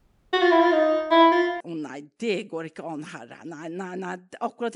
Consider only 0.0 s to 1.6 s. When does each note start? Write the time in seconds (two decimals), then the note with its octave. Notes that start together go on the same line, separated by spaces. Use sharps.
0.33 F#4
0.42 F4
0.51 E4
0.60 F4
0.72 D#4
1.11 E4
1.32 F4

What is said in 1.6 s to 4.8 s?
jeg å nei, det går ikke an, Herre. Nei, nei, nei, akkurat